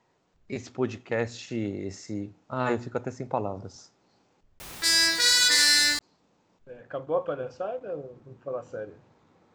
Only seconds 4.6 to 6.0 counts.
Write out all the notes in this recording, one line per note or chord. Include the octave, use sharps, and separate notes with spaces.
E4
B4
D4